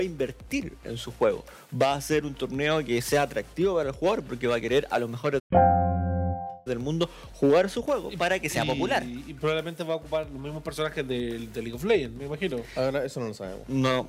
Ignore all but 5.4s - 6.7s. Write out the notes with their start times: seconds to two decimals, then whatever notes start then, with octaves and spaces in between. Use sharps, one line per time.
5.52 F2 F#3 C5 F5 G5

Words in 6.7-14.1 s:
del mundo jugar su juego para que sea Y- popular. Y, probablemente va a ocupar los mismos personajes del de League of Legends, me imagino. Ahora, eso no lo sabemos. No,